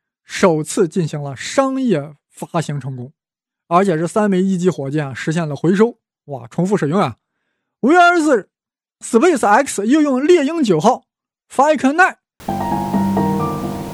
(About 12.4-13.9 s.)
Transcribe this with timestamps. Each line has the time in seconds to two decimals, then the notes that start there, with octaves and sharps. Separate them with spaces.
12.48 G1 G5
12.60 A#5
12.71 G1 G#5
12.94 G2 A#5
13.17 D#3 A#5
13.40 G1 D6
13.63 G1